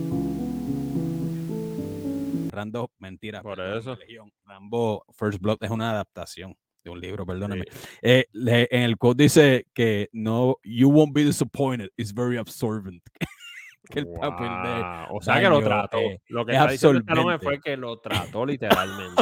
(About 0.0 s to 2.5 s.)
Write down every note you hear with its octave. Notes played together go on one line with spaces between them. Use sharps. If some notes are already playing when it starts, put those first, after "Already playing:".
Already playing: C#3 E3
C#2
B3
C#3
E3
E3
A3
G2
C#4
E3